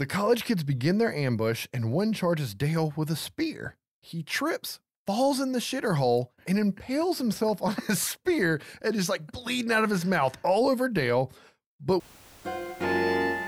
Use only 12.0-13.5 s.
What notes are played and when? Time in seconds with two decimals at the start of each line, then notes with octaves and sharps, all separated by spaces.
12.45 F4 C5 F#5
12.80 F#2 G#3 A#3 F4 A5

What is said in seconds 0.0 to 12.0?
the college kids begin their ambush and one charges Dale with a spear. He trips, falls in the shitter hole, and impales himself on his spear and is like bleeding out of his mouth all over Dale. But